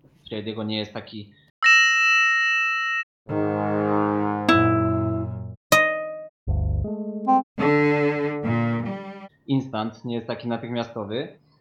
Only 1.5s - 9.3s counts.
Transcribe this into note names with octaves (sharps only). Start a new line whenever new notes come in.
E6 A#6 E7
G#2 D#3
F#2 A#2 E4
D#5
G1 D2
G#3 A3
C4
D3
A#2
G3